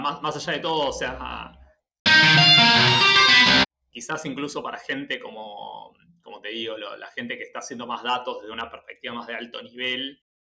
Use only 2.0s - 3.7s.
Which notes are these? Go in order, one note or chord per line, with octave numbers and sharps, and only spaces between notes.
D#4
D#3
F5
A#3
B2
A#5
G4
C5
B3
C2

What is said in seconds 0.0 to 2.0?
más, más allá de todo, o sea,